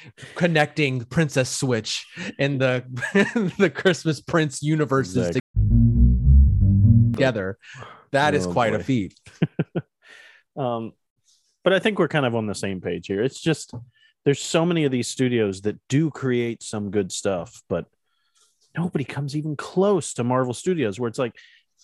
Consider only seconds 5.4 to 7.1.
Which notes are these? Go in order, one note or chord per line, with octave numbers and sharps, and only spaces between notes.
G#1
A#2
B1
C#2
G1
G2
A#2